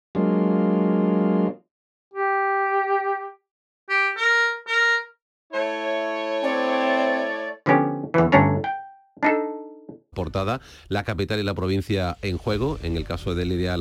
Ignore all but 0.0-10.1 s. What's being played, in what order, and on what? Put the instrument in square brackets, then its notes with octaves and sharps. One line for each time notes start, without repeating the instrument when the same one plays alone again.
[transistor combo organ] F#3 G#3 A#3 D4 F4
[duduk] G4
[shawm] G4
A#4
A#4
[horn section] A3 E4 C#5
[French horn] C4 [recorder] D5
[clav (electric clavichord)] D3 F3 B3 C#4 G4
E2 E3
G1 A3 C#4 D4 C#5 A#5
G5
D4 D#4 A4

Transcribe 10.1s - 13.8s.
portada, la capital y la provincia en juego, en el caso del ideal